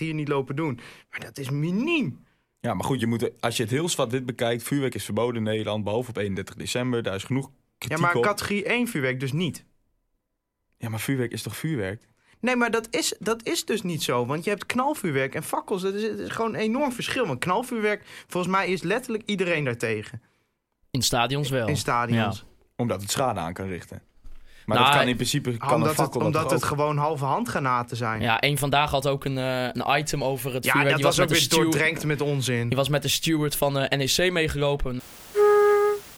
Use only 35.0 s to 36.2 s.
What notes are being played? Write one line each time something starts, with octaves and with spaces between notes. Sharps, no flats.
G#4